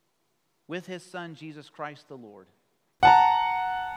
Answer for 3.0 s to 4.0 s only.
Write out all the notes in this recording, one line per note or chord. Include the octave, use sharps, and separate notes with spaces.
F#5 A5 A#5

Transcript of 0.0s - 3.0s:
with His Son, Jesus Christ the Lord,